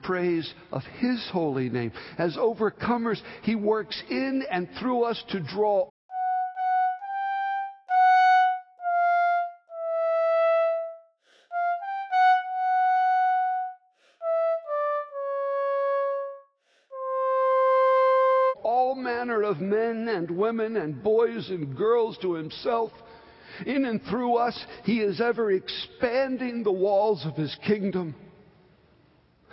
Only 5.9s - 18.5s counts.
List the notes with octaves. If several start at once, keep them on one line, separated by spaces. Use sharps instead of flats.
F#5
F#5
G5
F#5
F5
E5
F5
G5
F#5
F#5
E5
D5
C#5
C5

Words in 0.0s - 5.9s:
praise of His holy name. As overcomers, He works in and through us to draw